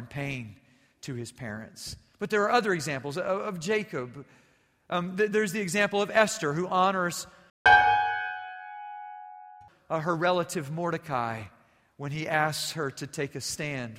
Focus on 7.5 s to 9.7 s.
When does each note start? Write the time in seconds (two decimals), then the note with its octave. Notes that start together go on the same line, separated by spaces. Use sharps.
7.66 F#5 G#5 G6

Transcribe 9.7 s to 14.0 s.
uh, her relative Mordecai when he asks her to take a stand